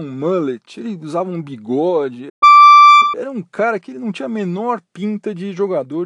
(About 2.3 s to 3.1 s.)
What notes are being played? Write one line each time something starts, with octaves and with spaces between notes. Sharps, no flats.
D6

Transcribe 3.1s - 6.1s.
era um cara que não tinha a menor pinta de jogador